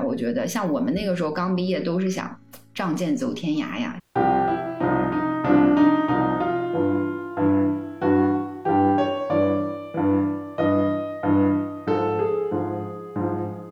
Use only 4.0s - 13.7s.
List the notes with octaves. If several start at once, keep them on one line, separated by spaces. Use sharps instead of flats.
C2 C3 F3 G4
E4
C2 C3 F3 D#4
D#4
C2 C3 F3 D4
D#4
C2 C3 F3 D#4
F4
G2 E3
G2 E3 E4
G2 E3 F#4
G2 E3 G4
C#5
G2 E3 D5
G2 E3
G2 E3 D#5
G2 E3
G#2 F3 A4
G#4
G#2 F3
G#2 F3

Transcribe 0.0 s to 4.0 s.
我觉得像我们那个时候刚毕业，都是想仗剑走天涯呀。